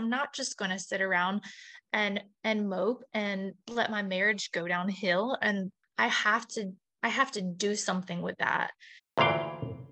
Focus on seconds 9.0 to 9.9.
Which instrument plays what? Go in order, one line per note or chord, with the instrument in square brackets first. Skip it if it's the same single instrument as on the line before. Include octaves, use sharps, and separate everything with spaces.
[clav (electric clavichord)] D2 A#2 E3 F5 G5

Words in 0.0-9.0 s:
I'm not just going to sit around and and mope and let my marriage go downhill and I have to I have to do something with that.